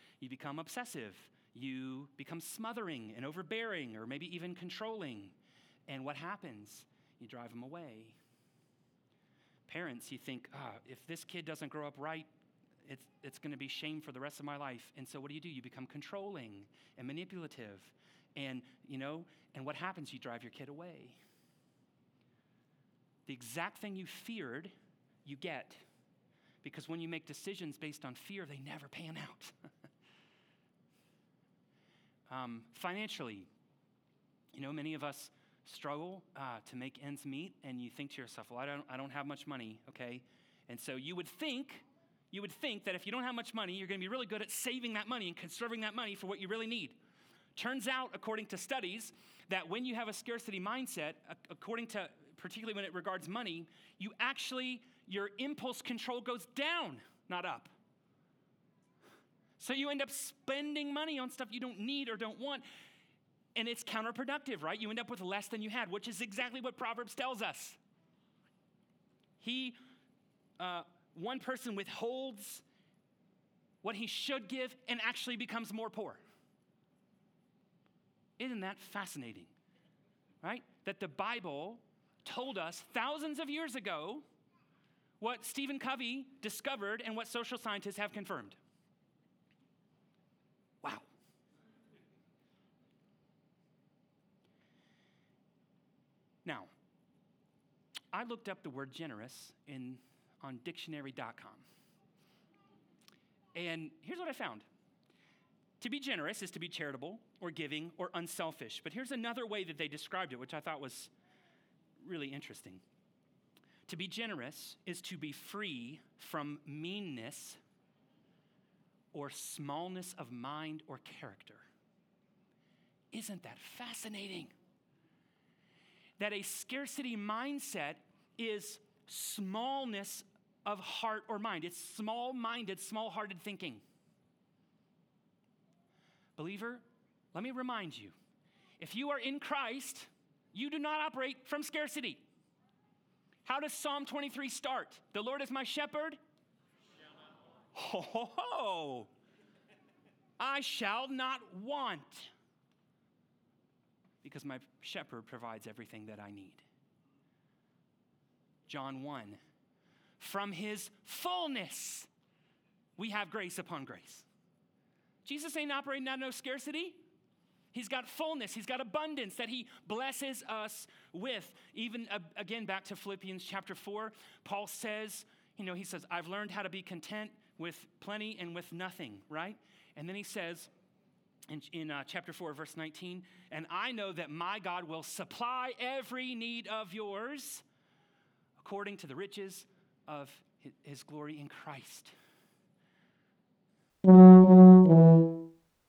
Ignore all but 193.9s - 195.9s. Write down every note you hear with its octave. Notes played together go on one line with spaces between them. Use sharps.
F#3
F#3
E3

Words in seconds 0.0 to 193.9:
You become obsessive. You become smothering and overbearing, or maybe even controlling. And what happens? You drive them away. Parents, you think, oh, if this kid doesn't grow up right, it's, it's going to be shame for the rest of my life. And so what do you do? You become controlling and manipulative. And, you know, and what happens? You drive your kid away. The exact thing you feared, you get. Because when you make decisions based on fear, they never pan out. um, financially, you know, many of us struggle uh, to make ends meet, and you think to yourself, well, I don't, I don't have much money, okay? And so you would think you would think that if you don't have much money, you're going to be really good at saving that money and conserving that money for what you really need. Turns out, according to studies, that when you have a scarcity mindset, according to particularly when it regards money, you actually, your impulse control goes down, not up. So you end up spending money on stuff you don't need or don't want. And it's counterproductive, right? You end up with less than you had, which is exactly what Proverbs tells us. He, uh, one person withholds what he should give and actually becomes more poor. Isn't that fascinating? Right? That the Bible told us thousands of years ago what Stephen Covey discovered and what social scientists have confirmed. Wow. Now, I looked up the word generous in, on dictionary.com. And here's what I found to be generous is to be charitable or giving or unselfish. But here's another way that they described it, which I thought was really interesting. To be generous is to be free from meanness or smallness of mind or character. Isn't that fascinating? That a scarcity mindset is smallness of heart or mind. It's small minded, small hearted thinking. Believer, let me remind you if you are in Christ, you do not operate from scarcity. How does Psalm 23 start? The Lord is my shepherd. Ho, ho, ho. I shall not want because my shepherd provides everything that I need. John 1 From his fullness, we have grace upon grace. Jesus ain't operating out of no scarcity. He's got fullness, he's got abundance that he blesses us with. Even uh, again, back to Philippians chapter 4, Paul says, you know, he says, I've learned how to be content with plenty and with nothing, right? And then he says, in, in uh, chapter 4, verse 19, and I know that my God will supply every need of yours according to the riches of his, glory in Christ.